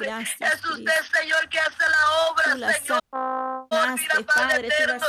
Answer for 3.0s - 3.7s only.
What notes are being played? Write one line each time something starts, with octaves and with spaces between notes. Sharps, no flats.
C4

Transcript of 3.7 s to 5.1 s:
sanaste, Mira, Padre la eterno.